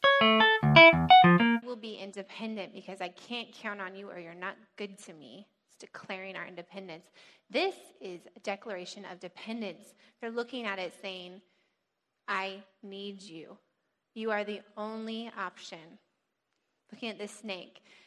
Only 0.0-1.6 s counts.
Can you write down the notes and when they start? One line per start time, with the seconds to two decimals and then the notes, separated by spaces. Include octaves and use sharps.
0.04 C#5
0.21 A3
0.40 A4
0.63 D2
0.76 E4
0.93 E2
1.10 F#5
1.24 F3
1.40 A#3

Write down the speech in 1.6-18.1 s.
will be independent because I can't count on you or you're not good to me. Declaring our independence. This is a declaration of dependence. They're looking at it saying, I need you. You are the only option. Looking at this snake,